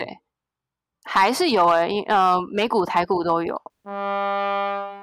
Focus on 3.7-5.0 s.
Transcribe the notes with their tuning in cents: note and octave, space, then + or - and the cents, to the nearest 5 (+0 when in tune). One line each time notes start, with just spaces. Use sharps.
G3 +30